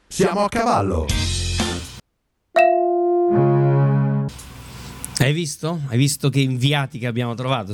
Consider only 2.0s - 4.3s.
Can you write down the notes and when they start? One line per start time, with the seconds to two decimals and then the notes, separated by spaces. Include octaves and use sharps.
2.56 F4 E5 F5 E7
3.31 C#3 G#3